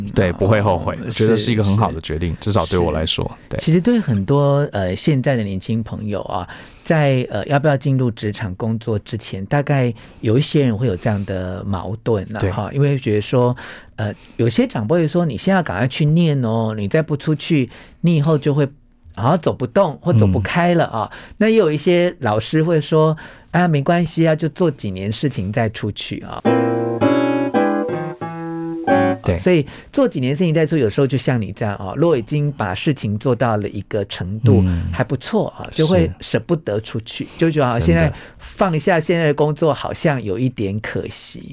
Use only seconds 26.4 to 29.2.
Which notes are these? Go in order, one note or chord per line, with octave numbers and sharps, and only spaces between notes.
A#2 C4 E4 F4 A#4 B4
B2 C#4 D4 E4 G#4
G#3 D4 E4 B4 G5
D#3 F3
E3
G#2 F#3 C#4 C#5 G5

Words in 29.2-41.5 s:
对，所以做几年事情再出去，有时候就像你这样啊，如果已经把事情做到了一个程度，还不错啊，就会舍不得出去，就觉得好像现在放下现在的工作，好像有一点可惜。